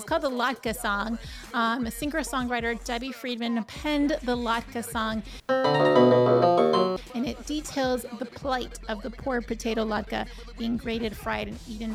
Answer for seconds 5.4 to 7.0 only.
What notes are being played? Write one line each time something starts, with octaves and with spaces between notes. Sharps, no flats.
C4
D3 B5
A#5
D2
A#5
B2 B5
B2
C#2
F3
D#2 C#6
F#3 C6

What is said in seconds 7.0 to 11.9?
and it details the plight of the poor potato latke being grated, fried, and eaten